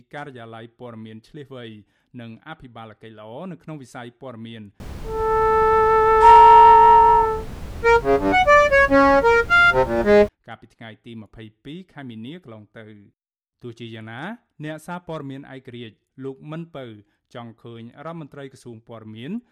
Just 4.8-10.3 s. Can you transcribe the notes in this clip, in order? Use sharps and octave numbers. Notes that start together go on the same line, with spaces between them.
A4
A#5
A#4
C#3
G2
F#5
D5
C#5
C#4
A#4
F5
C3
A#2
G#3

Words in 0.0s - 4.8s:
ការិយាល័យព័ត៌មានឆ្លៀសវៃនិងអភិបាលកិច្ចល្អនៅក្នុងវិស័យព័ត៌មាន